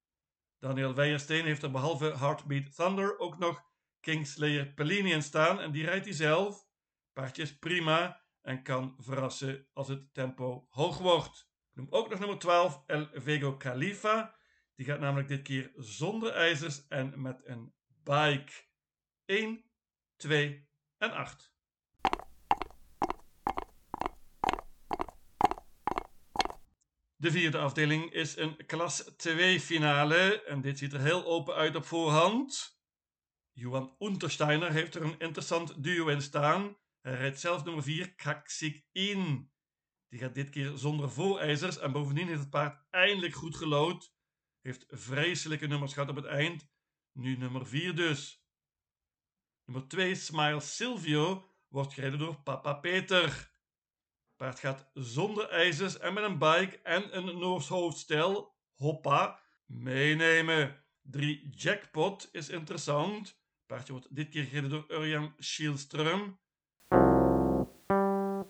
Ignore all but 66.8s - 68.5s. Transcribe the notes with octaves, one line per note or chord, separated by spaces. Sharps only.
C2 F3 F#3
G3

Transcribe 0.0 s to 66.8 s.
Daniel Weijersteen heeft er behalve Heartbeat Thunder ook nog Kingslayer in staan en die rijdt hij zelf. Paardje is prima en kan verrassen als het tempo hoog wordt. Ik noem ook nog nummer 12 El Vego Khalifa. Die gaat namelijk dit keer zonder ijzers en met een bike. 1, 2 en 8. De vierde afdeling is een klas 2 finale en dit ziet er heel open uit op voorhand. Johan Untersteiner heeft er een interessant duo in staan. Hij rijdt zelf nummer 4, Kaksik in. Die gaat dit keer zonder voorijzers en bovendien heeft het paard eindelijk goed gelood. Heeft vreselijke nummers gehad op het eind. Nu nummer 4 dus. Nummer 2, Smile Silvio, wordt gereden door Papa Peter. Paard gaat zonder ijzers en met een bike en een Noors hoofdstel. Hoppa, meenemen. 3 Jackpot is interessant. Paardje wordt dit keer gereden door Urjan Schielström.